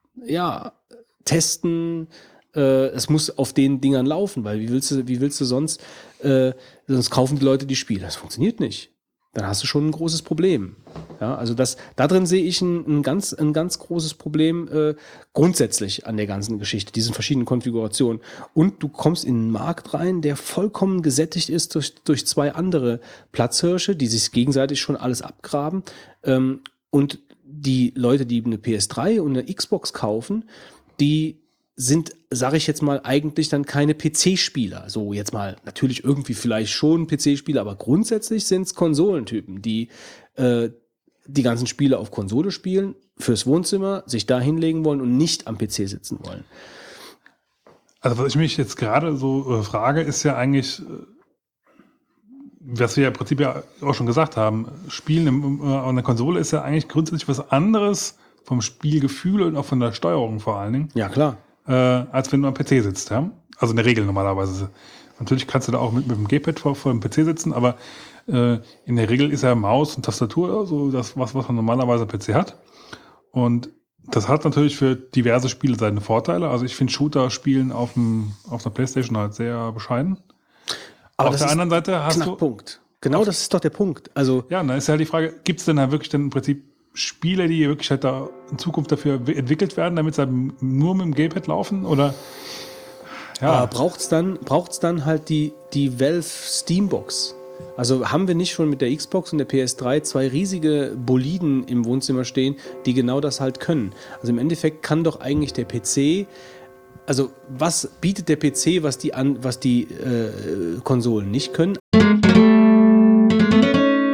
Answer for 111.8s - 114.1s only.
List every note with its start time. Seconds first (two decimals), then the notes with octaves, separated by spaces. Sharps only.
111.93 A3
112.00 G#3 A#3
112.23 F#3 G#3
112.29 A#3
112.35 G3 A3
113.30 A3
113.39 G#3 A#3
113.51 A3 B3
113.62 B3 C#4
113.74 C#4 D#4